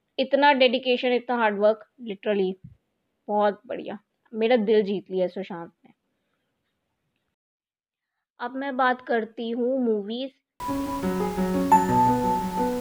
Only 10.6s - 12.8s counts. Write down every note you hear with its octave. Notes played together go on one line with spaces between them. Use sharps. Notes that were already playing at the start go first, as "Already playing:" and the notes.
Already playing: B5
C#4
C#4
F#3
G#4
F#3
C#4
F#3 A5
B2
B3
F#3
F#3
B3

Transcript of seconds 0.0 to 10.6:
इतना डेडिकेशन इतना हार्डवर्क लिटरली बहुत बढ़िया। मेरा दिल जीत लिया सुशांत ने। अब मैं बात करती हूँ मूवीज़